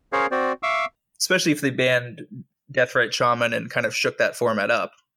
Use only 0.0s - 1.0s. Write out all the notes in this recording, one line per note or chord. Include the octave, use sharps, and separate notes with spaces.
C#4 G#4 A#4 C5 C#5 F5
C4 F#4 C5 D5
E5 F5 C#6 D6 E6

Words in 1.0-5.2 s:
Especially if they banned Death Deathrite Shaman and kind of shook that format up